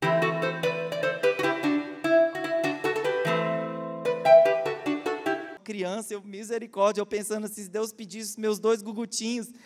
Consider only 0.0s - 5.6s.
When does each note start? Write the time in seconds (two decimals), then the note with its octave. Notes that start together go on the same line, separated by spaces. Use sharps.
0.02 E3 A3 C4 E4 G4
0.22 F#4 A4
0.42 A4 C5
0.63 B4 D5
0.92 D5
1.03 A4 C5
1.23 G4 B4
1.39 F#4
1.43 E4 G4
1.63 D4 F#4
2.04 E4
2.35 F#4
2.44 E4
2.64 D4 F#4
2.84 F#4 A4
2.96 A4
3.04 G4 B4
3.25 E3 A3 C4
4.05 B4 D5
4.25 E5 G5
4.45 G4 B4
4.65 F#4 A4
4.86 D4 F#4
5.06 F#4 A4
5.26 E4 G4